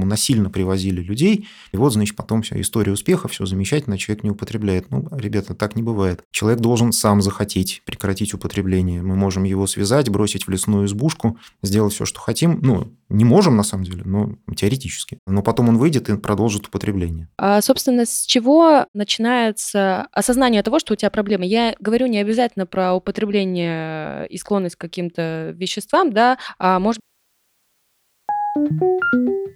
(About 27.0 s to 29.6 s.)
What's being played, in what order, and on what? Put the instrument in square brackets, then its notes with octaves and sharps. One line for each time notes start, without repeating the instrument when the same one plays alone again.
[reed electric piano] G#5
D4
D#3
F#4
F6
B3
G4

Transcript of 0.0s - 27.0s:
насильно привозили людей. И вот, значит, потом вся история успеха, все замечательно, человек не употребляет. Ну, ребята, так не бывает. Человек должен сам захотеть прекратить употребление. Мы можем его связать, бросить в лесную избушку, сделать все, что хотим. Ну, не можем, на самом деле, но теоретически. Но потом он выйдет и продолжит употребление. А, собственно, с чего начинается осознание того, что у тебя проблемы? Я говорю не обязательно про употребление желание и склонность к каким-то веществам, да, а может